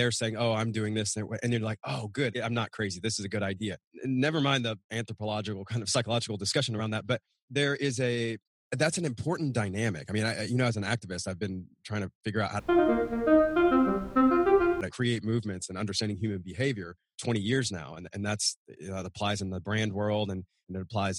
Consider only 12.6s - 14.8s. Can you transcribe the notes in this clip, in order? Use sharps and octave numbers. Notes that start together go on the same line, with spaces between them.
F4
D#4
A#3
A#3
D#4
F4
C4
G3
C4
F4
G4
F4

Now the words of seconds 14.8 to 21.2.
to create movements and understanding human behavior 20 years now. And, and that's, you know, that applies in the brand world and, and it applies